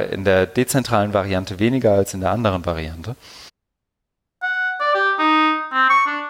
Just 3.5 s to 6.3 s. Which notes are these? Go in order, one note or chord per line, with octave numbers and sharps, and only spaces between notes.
F#5
D5
G4
D#4
C4
C#6
D4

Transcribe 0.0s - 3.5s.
in, der dezentralen Variante weniger als in der anderen Variante.